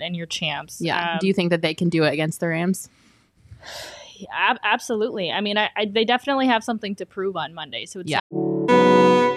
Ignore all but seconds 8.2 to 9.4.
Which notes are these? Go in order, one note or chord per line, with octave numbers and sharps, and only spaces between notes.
D3 F#3 E4
G#2 C#3 F#3 B3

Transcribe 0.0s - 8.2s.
and you're champs. Yeah. Um, do you think that they can do it against the Rams? Ab- absolutely. I mean, I, I, they definitely have something to prove on Monday, so it's Yeah.